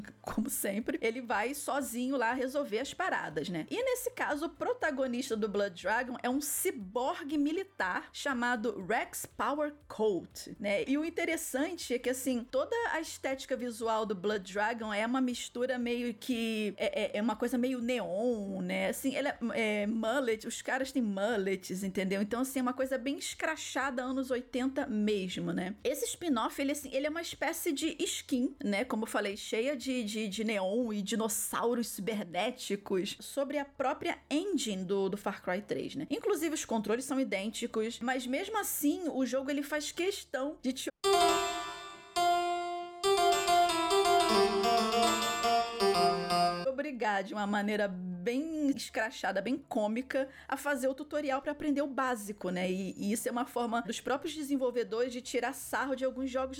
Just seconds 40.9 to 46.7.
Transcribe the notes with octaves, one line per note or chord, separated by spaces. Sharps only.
G4
F4
E4
D4
F4
G4
F4
D4
F4
E4
G4
F4
E4
A3
G3
A#3
A3
A#3
E4
D4
D4
A#3
G3
F3
F3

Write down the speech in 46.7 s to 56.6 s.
obrigar obrigar de uma maneira bem escrachada, bem cômica, a fazer o tutorial para aprender o básico, né? E, e, isso é uma forma dos próprios desenvolvedores de tirar sarro de alguns jogos